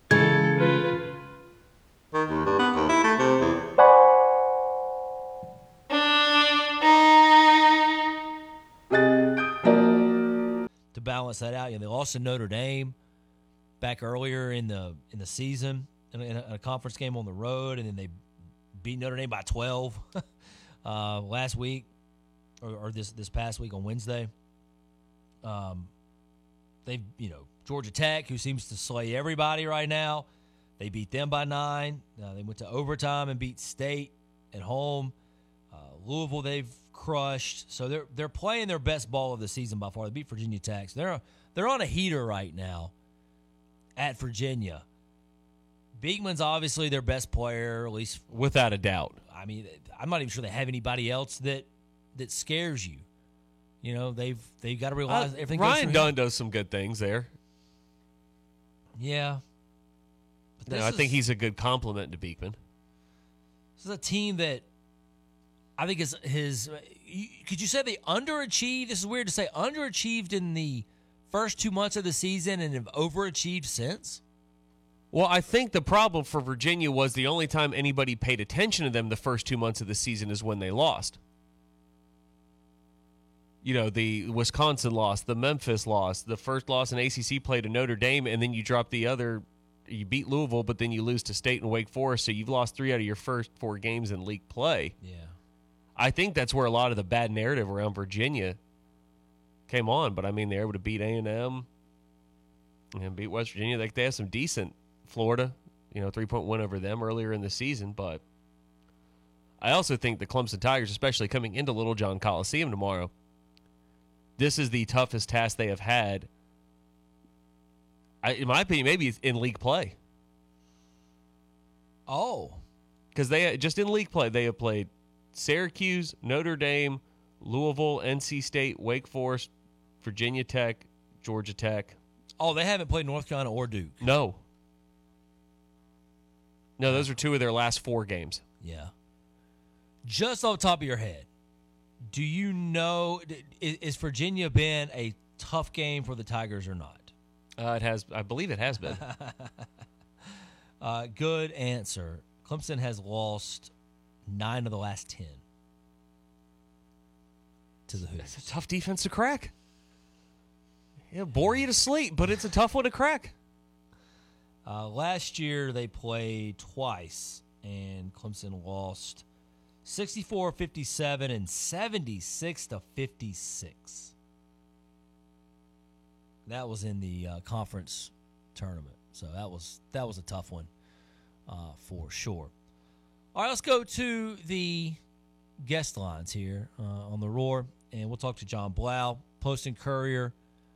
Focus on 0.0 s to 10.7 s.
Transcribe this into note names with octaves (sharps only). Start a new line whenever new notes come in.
C#3 E3 G#3 A4 G#6
F4 B4
D#3
D#2
G2
B3
D#2
E4
A3
C3
E2
C5 D5 F#5 G#5 B5 C#6
D4
D#4
C3 G4 G#4 D#5 F#6 A6
D#6 G6 D7
F3 F#3 A#3 A#4 D5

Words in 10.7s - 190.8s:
to balance that out. You know, they lost to Notre Dame back earlier in the in the season in a, in a conference game on the road, and then they beat Notre Dame by twelve. uh, last week or, or, this this past week on Wednesday. Um, they've you know Georgia Tech, who seems to slay everybody right now. They beat them by nine. Uh, they went to overtime and beat State at home. Uh, Louisville, they've crushed. So they're they're playing their best ball of the season by far. They beat Virginia Tech. So they're they're on a heater right now at Virginia. Beekman's obviously their best player, at least without a doubt. I mean, I'm not even sure they have anybody else that that scares you. You know, they've they've got to realize uh, everything. Ryan Dunn does some good things there. Yeah, but no, I is, think he's a good compliment to Beekman. This is a team that I think is his. Could you say they underachieved? This is weird to say underachieved in the first two months of the season and have overachieved since. Well, I think the problem for Virginia was the only time anybody paid attention to them the first two months of the season is when they lost. You know, the Wisconsin loss, the Memphis loss, the first loss in ACC play to Notre Dame, and then you drop the other. You beat Louisville, but then you lose to State and Wake Forest, so you've lost three out of your first four games in league play. Yeah. I think that's where a lot of the bad narrative around Virginia came on. But I mean, they're able to beat A and M and beat West Virginia. Like they have some decent Florida, you know, three point win over them earlier in the season. But I also think the Clemson Tigers, especially coming into Littlejohn Coliseum tomorrow, this is the toughest task they have had. I, in my opinion, maybe it's in league play. Oh, because they just in league play they have played Syracuse, Notre Dame, Louisville, NC State, Wake Forest, Virginia Tech, Georgia Tech. Oh, they haven't played North Carolina or Duke. No. No, those are two of their last four games. Yeah. Just off the top of your head, do you know is Virginia been a tough game for the Tigers or not? Uh, it has. I believe it has been. uh, good answer. Clemson has lost nine of the last ten to the Hoos. It's a tough defense to crack. It'll bore you to sleep, but it's a tough one to crack. Uh, last year they played twice, and Clemson lost 64 57 and 76 to 56. That was in the uh, conference tournament. So that was that was a tough one uh, for sure. All right, let's go to the guest lines here uh, on the Roar, and we'll talk to Jon Blau, Post and Courier,